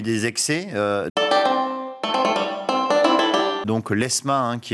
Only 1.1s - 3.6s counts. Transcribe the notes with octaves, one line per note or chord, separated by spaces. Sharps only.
A4 D5
D4 G4
C4
A3
C4
A3
G3
C4
D4
C4 E4
E4 A4
D4 G4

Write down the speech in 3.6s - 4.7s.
donc, l'ESMA, hein, qui